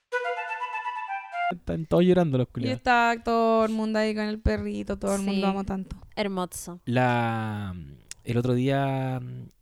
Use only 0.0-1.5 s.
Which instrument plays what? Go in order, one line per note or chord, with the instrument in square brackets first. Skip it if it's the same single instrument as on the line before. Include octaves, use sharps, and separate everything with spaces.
[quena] B4
F5
A5
A5
B5
A5
B5
A5
G5
F5